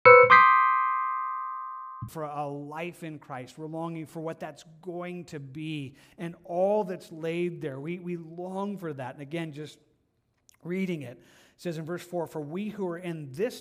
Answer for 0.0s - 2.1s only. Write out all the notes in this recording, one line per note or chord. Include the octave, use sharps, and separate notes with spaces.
B4 C5 E6 C#7
C6 D6 D#6 G6 B6 C7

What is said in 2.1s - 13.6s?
for a life in Christ. We're longing for what that's going to be and all that's laid there. We, we long for that. And again, just reading it, it says in verse 4 For we who are in this